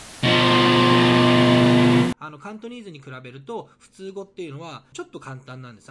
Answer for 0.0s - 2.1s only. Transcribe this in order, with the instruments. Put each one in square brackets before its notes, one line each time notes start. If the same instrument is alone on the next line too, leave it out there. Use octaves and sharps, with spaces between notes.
[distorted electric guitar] B2 F3